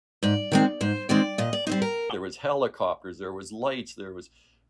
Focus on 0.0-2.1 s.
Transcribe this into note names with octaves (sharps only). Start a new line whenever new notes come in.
G#2 D5
D#3 G#3 C4
G#2 C5
D#3 G#3 C4 D5
A#2 D#5
D5
G3 C4 D#4 C5
A#4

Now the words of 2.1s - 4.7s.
there was helicopters there was lights there was